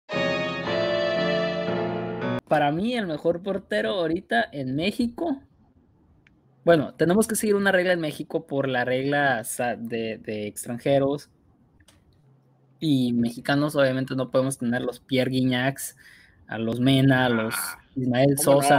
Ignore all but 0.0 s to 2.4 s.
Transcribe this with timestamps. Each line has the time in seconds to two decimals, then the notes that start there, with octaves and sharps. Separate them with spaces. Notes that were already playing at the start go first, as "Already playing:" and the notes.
0.12 E2 C3 F3 G#3 C#5 D#5
0.63 A#1 A2 F3 D5 E5
1.16 F2 D3 F3 A3
1.67 B1 A#2 F3 A3
2.21 B2 F#3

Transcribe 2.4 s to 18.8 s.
Para mí, el mejor portero ahorita en México. Bueno, tenemos que seguir una regla en México por la regla de, de extranjeros. Y mexicanos, obviamente, no podemos tener los Pierre Guignacs, a los Mena, a los Ismael Sosa.